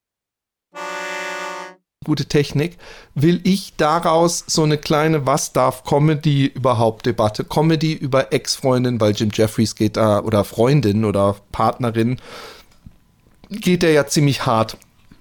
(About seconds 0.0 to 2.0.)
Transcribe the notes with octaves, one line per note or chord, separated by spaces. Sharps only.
F3 F#3 D4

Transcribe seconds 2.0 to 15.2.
gute Technik, will ich daraus so eine kleine Was darf Comedy überhaupt Debatte, Comedy über Ex-Freundin, weil Jim Jeffries geht da, oder Freundin oder Partnerin, geht er ja ziemlich hart,